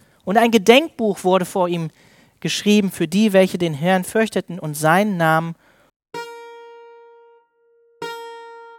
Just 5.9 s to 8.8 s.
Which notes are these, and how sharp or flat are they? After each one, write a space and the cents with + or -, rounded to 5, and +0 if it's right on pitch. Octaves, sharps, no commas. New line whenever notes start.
A#4 +5
A#4 -10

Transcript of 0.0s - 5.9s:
Und ein Gedenkbuch wurde vor ihm geschrieben für die, welche den Herrn fürchteten und seinen Namen